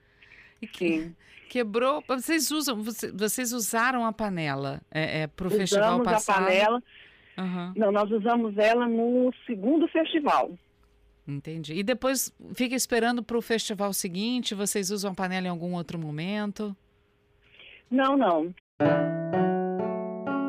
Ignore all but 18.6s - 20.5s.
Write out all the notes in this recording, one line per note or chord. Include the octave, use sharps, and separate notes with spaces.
D3 E3
F#3
A3
C#4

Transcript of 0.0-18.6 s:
E que, quebrou. Vocês usam, vocês usaram a panela é, é, para o festival passado? a panela. Uhum. Não, nós usamos ela no segundo festival. Entendi. E depois fica esperando para o festival seguinte? Vocês usam a panela em algum outro momento? Não, não.